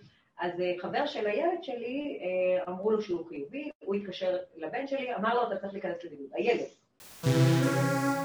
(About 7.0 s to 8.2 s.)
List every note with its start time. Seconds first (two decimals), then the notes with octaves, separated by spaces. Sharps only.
7.23 C3 E3
7.62 C#4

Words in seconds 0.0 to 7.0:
אז אה, חבר של הילד שלי, אמרו לו שהוא חיובי, הוא התקשר לבן שלי, אמר לו, אתה צריך להיכנס לבידוד. הילד.